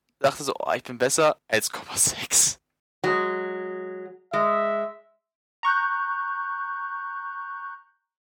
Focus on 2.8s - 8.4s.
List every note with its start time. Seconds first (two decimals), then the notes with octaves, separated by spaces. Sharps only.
3.04 F#3 G#3
4.33 G#3 E5
5.63 A#5 C#6 F#6 G6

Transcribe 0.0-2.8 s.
dachte so, oh, ich bin besser, 1,6.